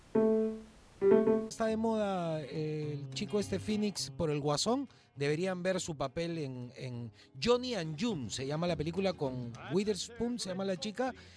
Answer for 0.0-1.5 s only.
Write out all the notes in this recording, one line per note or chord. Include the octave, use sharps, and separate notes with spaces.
A3
G3
A3
A3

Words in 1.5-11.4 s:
está de moda eh, el chico este Phoenix por el Guasón, deberían ver su papel en, en Johnny and June, se llama la película con Witherspoon, se llama la chica,